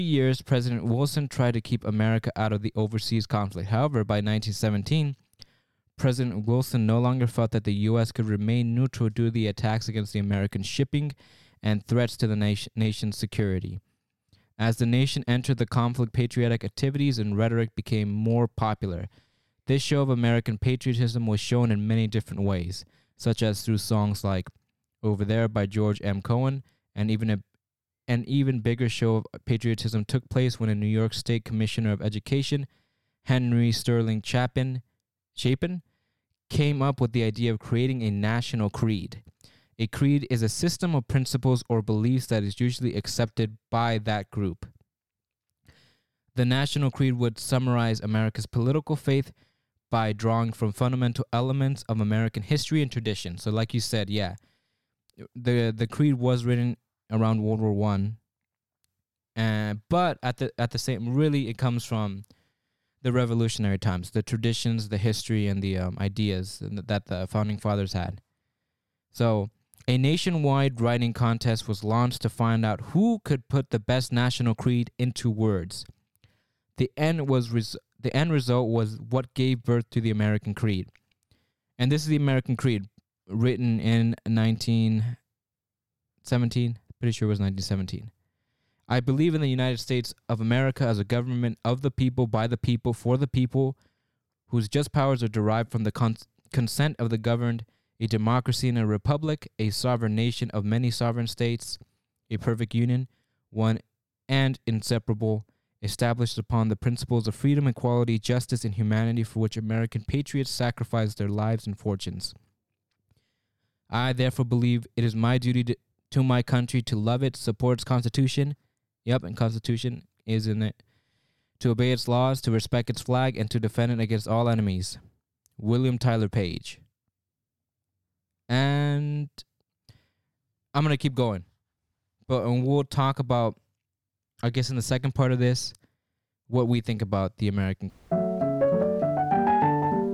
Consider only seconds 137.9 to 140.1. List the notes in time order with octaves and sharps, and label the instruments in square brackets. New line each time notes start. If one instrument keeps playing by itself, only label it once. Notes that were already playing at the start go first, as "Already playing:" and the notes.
[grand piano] F#3 A3 E5
C#3 E5
C#5
F#3 A3
D5
D3 E5
F#5
G3 A#3 G5
G#5
D3 A5
A5
G3 A#3